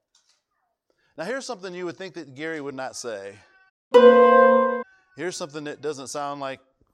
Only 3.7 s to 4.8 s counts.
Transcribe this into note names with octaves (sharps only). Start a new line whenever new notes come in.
A#3 B4 C5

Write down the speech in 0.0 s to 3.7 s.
Now, here's something you would think that Gary would not say.